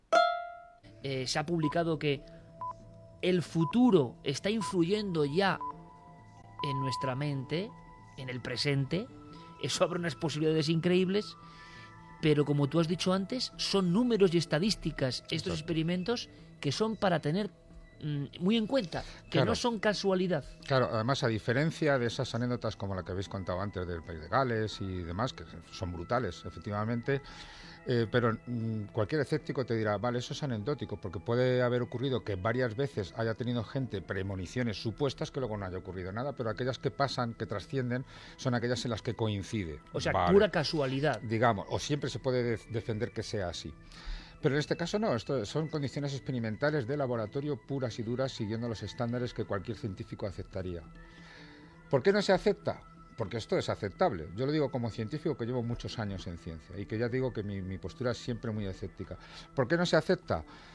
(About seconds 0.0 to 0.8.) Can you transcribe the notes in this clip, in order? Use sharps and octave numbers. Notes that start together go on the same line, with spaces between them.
E5 F5